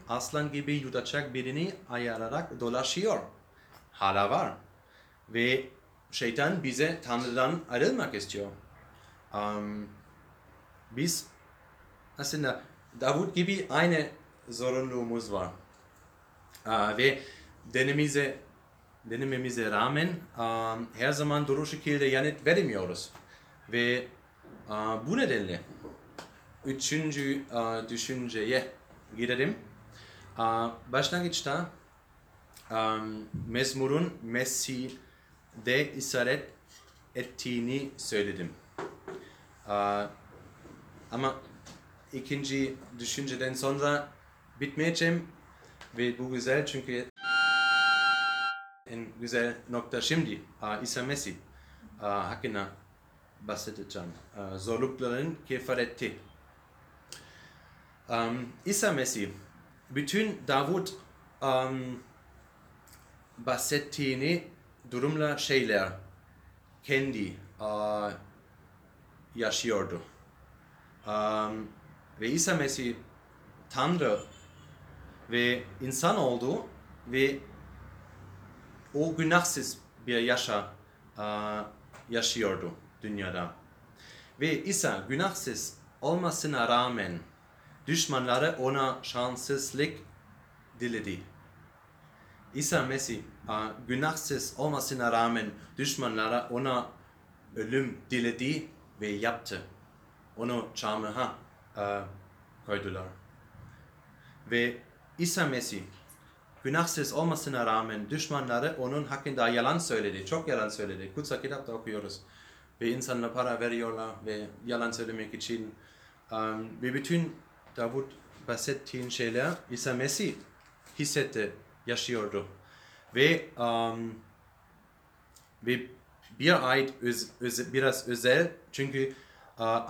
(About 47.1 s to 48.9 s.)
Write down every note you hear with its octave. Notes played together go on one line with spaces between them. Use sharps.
G5 F6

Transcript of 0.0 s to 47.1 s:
aslan gibi yutacak birini ayararak dolaşıyor. Hala var. Ve şeytan bize Tanrı'dan ayrılmak istiyor. Um, biz aslında Davut gibi aynı zorunluluğumuz var. Uh, ve denememize denememize rağmen um, her doğru doğru şekilde yanıt veremiyoruz. Ve uh, bu nedenle üçüncü uh, düşünceye girelim. Uh, başlangıçta um, mezmurun Mesih'de isaret ettiğini söyledim. Uh, ama ikinci düşünceden sonra bitmeyeceğim ve bu güzel çünkü